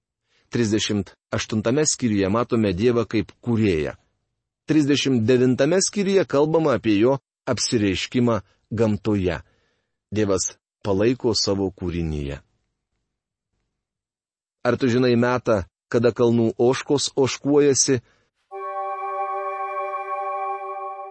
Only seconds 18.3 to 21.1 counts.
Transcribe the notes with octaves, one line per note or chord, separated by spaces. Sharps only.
G4 D5 G5 C#6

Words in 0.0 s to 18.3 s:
38 skyriuje matome Dievą kaip kūrėją. 39 skyriuje kalbama apie jo apsireiškimą gamtoje. Dievas palaiko savo kūrinyje. Ar tu žinai metą, kada kalnų oškos oškuojasi,